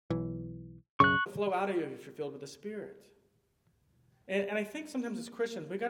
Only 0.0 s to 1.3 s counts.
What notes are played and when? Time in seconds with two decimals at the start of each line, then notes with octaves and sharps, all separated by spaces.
0.10 B1 E3
1.00 B1 F#2 C#3 C#6 F#6